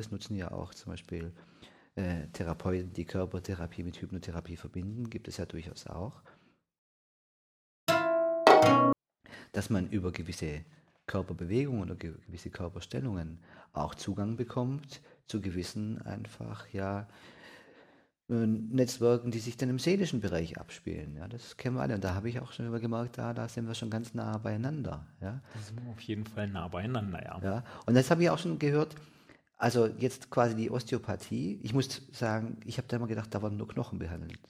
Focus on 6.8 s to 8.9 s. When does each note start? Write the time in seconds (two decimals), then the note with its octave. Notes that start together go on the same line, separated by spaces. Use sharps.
7.88 E4 F4
8.47 D#3 F#4 F#5
8.62 B2 C#4